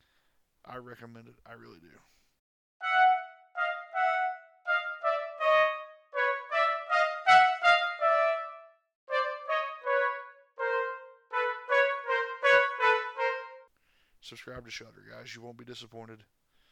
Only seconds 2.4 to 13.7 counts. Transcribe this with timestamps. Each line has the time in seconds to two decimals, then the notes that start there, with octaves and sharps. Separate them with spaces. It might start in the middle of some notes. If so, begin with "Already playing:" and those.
2.81 E5 F#5
3.56 D#5 F5
3.92 E5 F#5
4.66 D#5 F5
5.03 D5 E5
5.40 C#5 D#5
6.15 B4 C#5
6.51 D5 E5
6.89 D#5 F5
7.25 E5 F#5
7.62 D#5 F5
8.00 D5 E5
9.10 C5 D5
9.47 C#5 D#5
9.84 B4 C#5
10.58 A#4 C5
11.32 A4 B4
11.69 B4 C#5
12.06 A#4 C5
12.43 B4 C#5
12.80 A4 B4
13.17 A#4 C5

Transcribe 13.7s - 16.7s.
Subscribe to Shudder, guys. You won't be disappointed.